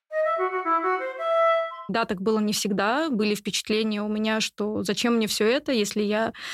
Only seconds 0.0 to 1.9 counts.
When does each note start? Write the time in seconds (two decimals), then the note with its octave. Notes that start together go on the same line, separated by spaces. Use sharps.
0.11 D#5
0.24 E5
0.38 F#4
0.51 F#4
0.64 E4
0.82 F#4
0.99 C5
1.18 E5
1.71 C6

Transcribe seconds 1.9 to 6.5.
Да, так было не всегда. Были впечатления у меня, что зачем мне все это, если я